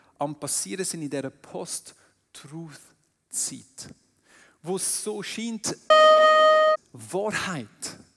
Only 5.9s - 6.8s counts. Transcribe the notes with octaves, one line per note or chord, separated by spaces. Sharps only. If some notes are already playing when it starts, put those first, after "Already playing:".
Already playing: D#5
D#5